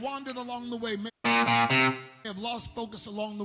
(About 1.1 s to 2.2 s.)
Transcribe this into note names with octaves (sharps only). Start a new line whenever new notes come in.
A#2
A#2
C3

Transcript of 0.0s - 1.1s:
wandered along the way, may